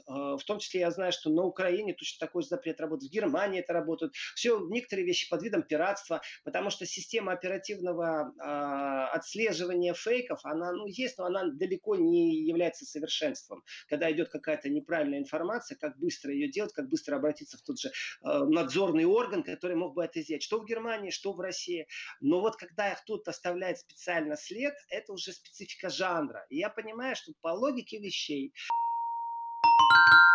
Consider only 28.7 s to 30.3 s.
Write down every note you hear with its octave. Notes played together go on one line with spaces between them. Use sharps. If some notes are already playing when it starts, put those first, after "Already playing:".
Already playing: A#5
A#5
C6
F6
G6
G6
F6